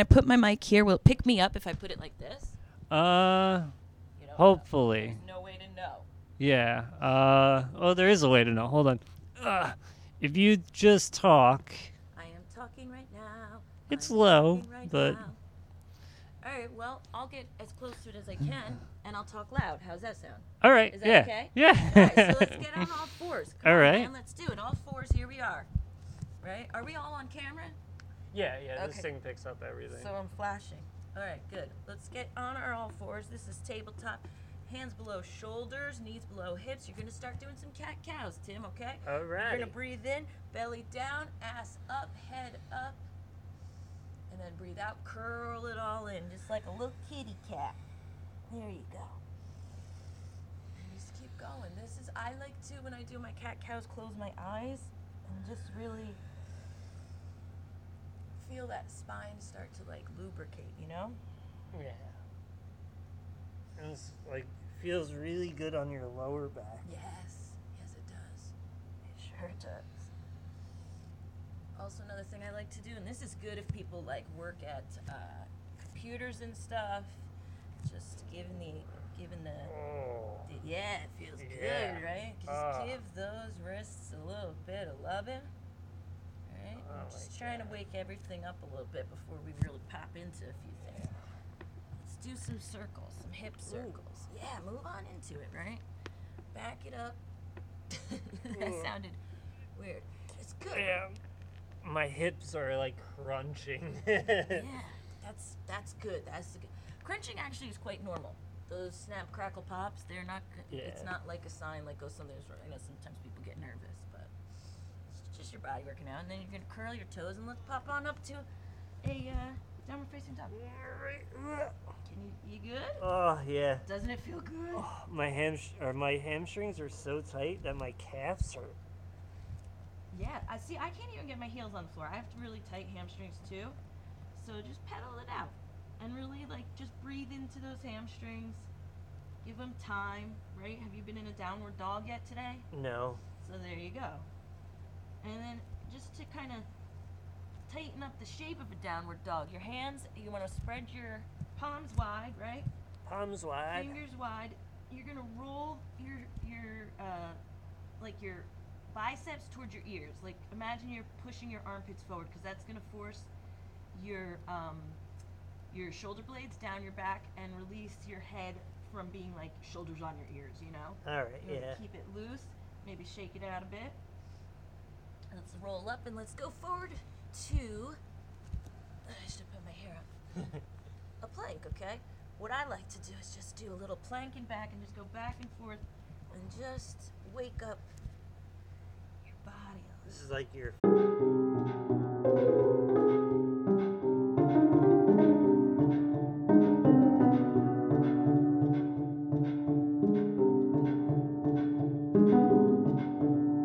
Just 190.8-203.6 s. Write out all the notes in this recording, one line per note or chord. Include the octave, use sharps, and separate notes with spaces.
G3 G#4
C3
B2
B2
C3 C5
B4
G#4
C3 B4
G4
C3 G#4
C3
G3
C3
D3 F4
D#4
D3 F4
G4
F4
G#3 D4
D#4
D4
C3
D3
D3
G#3 D#4
D4
D3 C4
C4
B2 B3
B2
D3
D3
D3
D3
D3
D3
G#3
C3
D3
D3
D3
D3
G#3
B3
B3
C3 G#3
B3
D3
D3